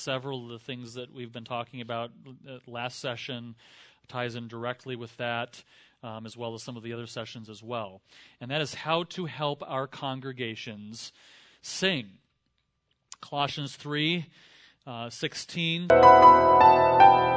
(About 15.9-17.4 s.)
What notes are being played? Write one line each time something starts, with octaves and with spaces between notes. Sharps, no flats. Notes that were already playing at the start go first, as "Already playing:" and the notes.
Already playing: E2 B2 B4 C5 E5 F#5
B5
B5
A5
G5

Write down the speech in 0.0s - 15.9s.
several of the things that we've been talking about last session. Ties in directly with that um, as well as some of the other sessions as well. And that is how to help our congregations sing. Colossians 3 uh, 16